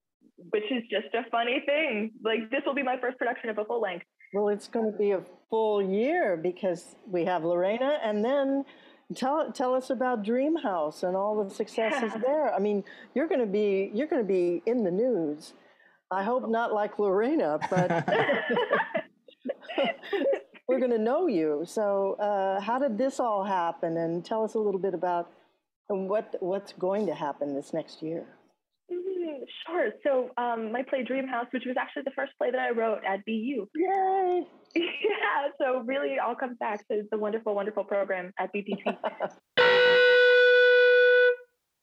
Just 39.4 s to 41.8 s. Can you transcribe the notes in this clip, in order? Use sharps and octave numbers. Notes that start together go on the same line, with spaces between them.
B4 A#5